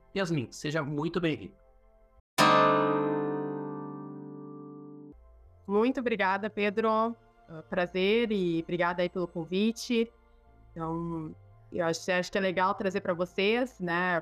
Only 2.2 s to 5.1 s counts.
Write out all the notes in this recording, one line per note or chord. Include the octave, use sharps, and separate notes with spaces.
D3 G3 A3 C4 D4 D#4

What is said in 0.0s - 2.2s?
Yasmin, seja muito bem-vinda.